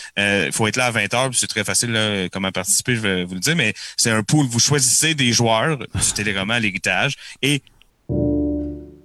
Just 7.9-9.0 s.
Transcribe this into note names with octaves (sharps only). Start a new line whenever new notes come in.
D2 D3 F3